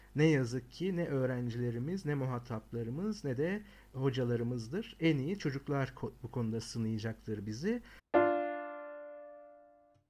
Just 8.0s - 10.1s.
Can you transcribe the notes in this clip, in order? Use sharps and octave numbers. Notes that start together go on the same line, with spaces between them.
D4 F4